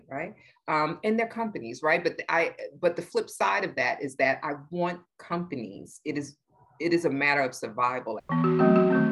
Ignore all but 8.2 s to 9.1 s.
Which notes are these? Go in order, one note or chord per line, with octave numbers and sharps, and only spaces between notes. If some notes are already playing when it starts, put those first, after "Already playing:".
E3 B3
F#4
F#3 A3 C4 F#4
F#4
D#3 A3 C4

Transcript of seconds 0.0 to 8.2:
right, um, and their companies, right. But I, but the flip side of that is that I want companies. It is, it is a matter of survival